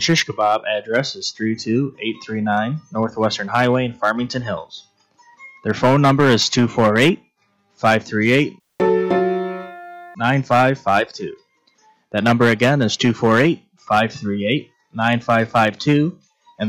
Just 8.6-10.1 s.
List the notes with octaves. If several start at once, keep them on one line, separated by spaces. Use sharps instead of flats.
F#3 A4
F#3 F4